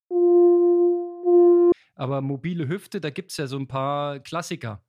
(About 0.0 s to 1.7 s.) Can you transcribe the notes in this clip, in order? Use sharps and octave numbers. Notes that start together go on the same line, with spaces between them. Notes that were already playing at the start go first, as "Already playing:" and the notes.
F4
F4